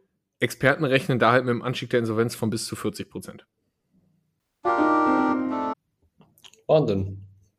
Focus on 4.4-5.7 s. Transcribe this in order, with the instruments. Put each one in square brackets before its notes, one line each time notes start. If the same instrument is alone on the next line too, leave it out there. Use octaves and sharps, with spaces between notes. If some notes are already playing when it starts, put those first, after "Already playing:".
[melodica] D4 G4 A#4 [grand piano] F4
[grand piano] D#4
C4
C4
C4
[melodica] A3 D4 A4